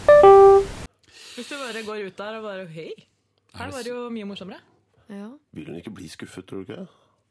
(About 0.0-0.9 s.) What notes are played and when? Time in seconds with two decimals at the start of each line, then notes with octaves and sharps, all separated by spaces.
0.09 D5
0.23 G4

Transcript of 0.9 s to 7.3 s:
Hvis du bare går ut der og bare Hei, her var det jo mye morsommere. Ja. Vil hun ikke bli skuffet, tror du ikke?